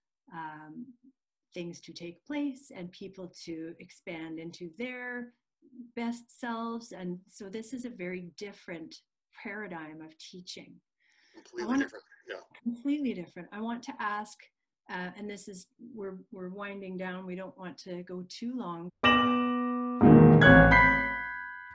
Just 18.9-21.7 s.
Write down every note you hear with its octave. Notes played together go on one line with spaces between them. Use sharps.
B3 D6 A#6 E7 F#7
E1 A#2 D#3
A1 C4 C#5 F#6 G#6
B5 G6 B6 C7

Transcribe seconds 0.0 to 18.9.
um, things to take place and people to expand into their best selves. And so this is a very different paradigm of teaching. Completely wanna, different, yeah. Completely different. I want to ask, uh, and this is, we're, we're winding down, we don't want to go too long,